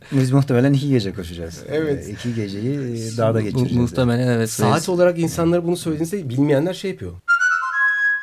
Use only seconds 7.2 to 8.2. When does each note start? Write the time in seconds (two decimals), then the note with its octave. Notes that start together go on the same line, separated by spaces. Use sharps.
7.28 F6
7.39 F#6
7.50 E6
7.61 C6
7.72 G#6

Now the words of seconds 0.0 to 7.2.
Biz, biz muhtemelen iki gece koşacağız. Evet. Ee, iki geceyi e, dağda Bu, geçireceğiz. muhtemelen evet. Saat olarak insanlara bunu söylediğinizde bilmeyenler şey yapıyor.